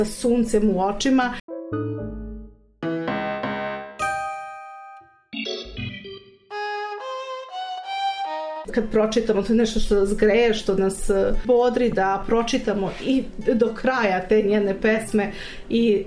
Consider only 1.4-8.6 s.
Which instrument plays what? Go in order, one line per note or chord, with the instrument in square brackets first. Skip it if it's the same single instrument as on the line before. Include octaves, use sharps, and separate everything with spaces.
[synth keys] E4 C5 C#5
A2 D4 D#4 A4 D#6 F#6
G#1 A3 G#4 D5
[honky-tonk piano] E3
C#2
C#2
[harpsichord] D#5 G5
[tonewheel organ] A3 A#3 C#4
F#4 G#4 A4 C#5 E5 F#5
G#1
G2 B2 G#3 B3
G3
G4
[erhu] G#4
C5
F#5
G5
D#4